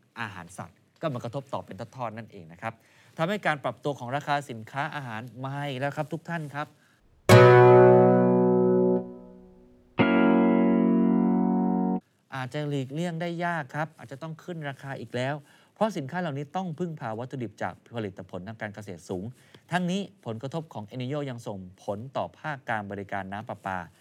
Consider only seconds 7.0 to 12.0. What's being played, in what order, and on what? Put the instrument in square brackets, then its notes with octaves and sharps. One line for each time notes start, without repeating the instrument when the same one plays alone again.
[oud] B2 F#3
[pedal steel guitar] F#3 A#3 C#4 E4 F6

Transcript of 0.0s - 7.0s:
อาหารสัตว์ ก็มากระทบต่อเป็นทอดๆนั่นเองนะครับทำให้การปรับตัวของราคาสินค้าอาหารไมาอีกแล้วครับ ทุกท่านครับ